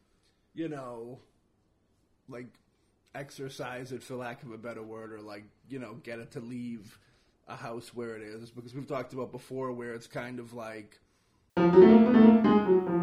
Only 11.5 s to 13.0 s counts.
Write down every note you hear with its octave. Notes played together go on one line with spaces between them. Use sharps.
F3
F#3
A3
A#3
B3
A3
A#3
G#3
F#3
F3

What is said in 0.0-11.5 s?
you know, like exorcise it, for lack of a better word, or like you know, get it to leave a house where it is. Because we've talked about before where it's kind of like